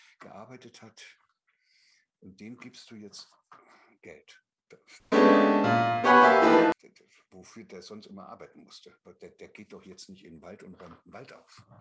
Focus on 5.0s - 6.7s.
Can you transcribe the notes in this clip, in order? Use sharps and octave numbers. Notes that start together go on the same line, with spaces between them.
G#3 A3 B3 C#4 D4 G4
A#2
B3 G4 C#5 F#5 G#5 B5
A#3 G4 E5 G#5
E3 F3 A3 A#3 D#4 B4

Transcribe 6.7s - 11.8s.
wofür der sonst immer arbeiten musste. Der, der, geht doch jetzt nicht in den Wald und räumt den Wald auf.